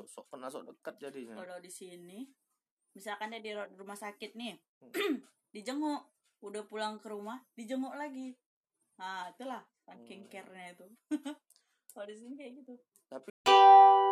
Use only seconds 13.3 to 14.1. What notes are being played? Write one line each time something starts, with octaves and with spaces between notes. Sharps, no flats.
G4 B4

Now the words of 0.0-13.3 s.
Sok kenal sok dekat jadinya. Kalau di sini misalkan dia di ru- rumah sakit nih, Hmm. dijenguk, udah pulang ke rumah, dijenguk lagi. Nah, itulah saking Hmm. care-nya itu. Kalau di sini kayak gitu. Tapi